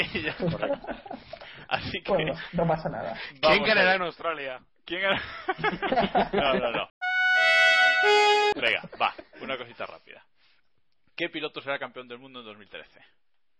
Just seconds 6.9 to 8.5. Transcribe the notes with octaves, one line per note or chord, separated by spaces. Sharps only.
F#5
E5
G#4